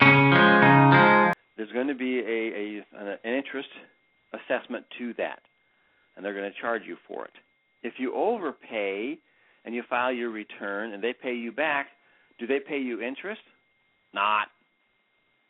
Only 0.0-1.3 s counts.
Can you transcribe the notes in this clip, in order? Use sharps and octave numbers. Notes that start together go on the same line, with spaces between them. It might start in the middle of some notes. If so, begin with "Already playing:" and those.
C#3 C#4
F3 G#3
C#3 D#4
F3 G#3